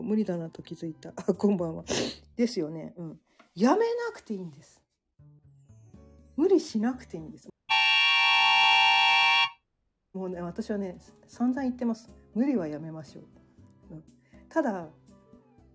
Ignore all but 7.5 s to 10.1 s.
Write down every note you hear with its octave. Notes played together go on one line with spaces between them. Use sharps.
G5 A5 A#5 C#6